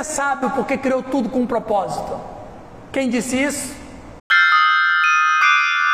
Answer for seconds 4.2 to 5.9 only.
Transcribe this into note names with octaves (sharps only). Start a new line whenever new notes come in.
E6 F6 G6 A6 C7
D#6
D#7
D6 F#6 C7 D7